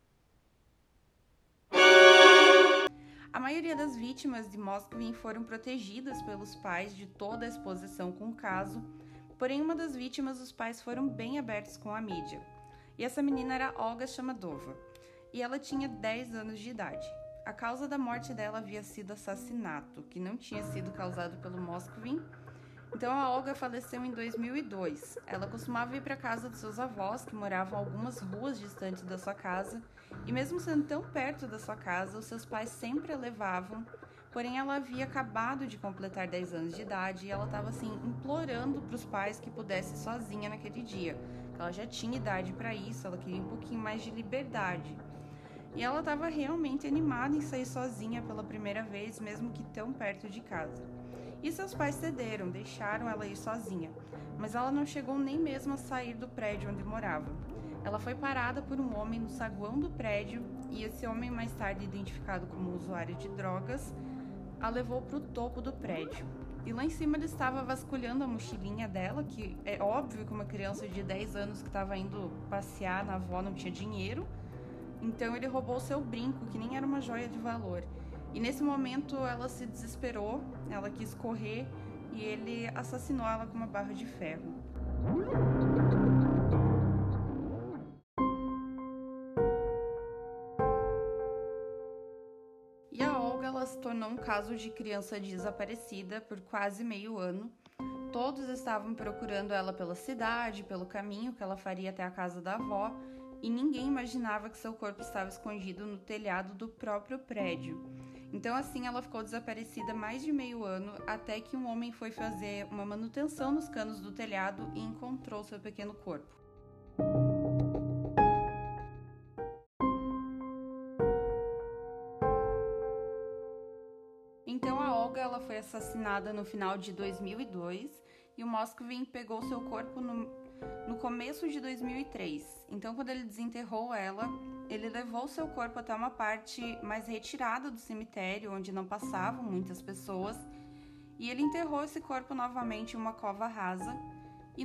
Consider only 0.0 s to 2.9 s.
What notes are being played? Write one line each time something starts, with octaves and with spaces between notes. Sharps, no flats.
D#4 F#4 G4 C#5 D6 F#6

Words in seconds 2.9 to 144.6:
A maioria das vítimas de Moskvin foram protegidas pelos pais de toda a exposição com o caso, porém uma das vítimas os pais foram bem abertos com a mídia. E essa menina era Olga Chamadova, e ela tinha 10 anos de idade. A causa da morte dela havia sido assassinato, que não tinha sido causado pelo Moskvin, então a Olga faleceu em 2002. Ela costumava ir para casa de seus avós, que moravam algumas ruas distantes da sua casa, e mesmo sendo tão perto da sua casa, os seus pais sempre a levavam. Porém, ela havia acabado de completar 10 anos de idade e ela estava assim implorando para os pais que pudesse sozinha naquele dia. Ela já tinha idade para isso, ela queria um pouquinho mais de liberdade. E ela estava realmente animada em sair sozinha pela primeira vez, mesmo que tão perto de casa. E seus pais cederam, deixaram ela ir sozinha, mas ela não chegou nem mesmo a sair do prédio onde morava. Ela foi parada por um homem no saguão do prédio e esse homem, mais tarde identificado como usuário de drogas, a levou para o topo do prédio. E lá em cima ele estava vasculhando a mochilinha dela, que é óbvio que uma criança de 10 anos que estava indo passear na avó não tinha dinheiro. Então ele roubou seu brinco, que nem era uma joia de valor. E nesse momento ela se desesperou, ela quis correr e ele assassinou ela com uma barra de ferro. E a Olga ela se tornou um caso de criança desaparecida por quase meio ano. Todos estavam procurando ela pela cidade, pelo caminho que ela faria até a casa da avó, e ninguém imaginava que seu corpo estava escondido no telhado do próprio prédio. Então, assim, ela ficou desaparecida mais de meio ano até que um homem foi fazer uma manutenção nos canos do telhado e encontrou seu pequeno corpo. Então, a Olga ela foi assassinada no final de 2002 e o Moskvin pegou seu corpo no, no começo de 2003. Então, quando ele desenterrou ela, ele levou seu corpo até uma parte mais retirada do cemitério, onde não passavam muitas pessoas, e ele enterrou esse corpo novamente em uma cova rasa. E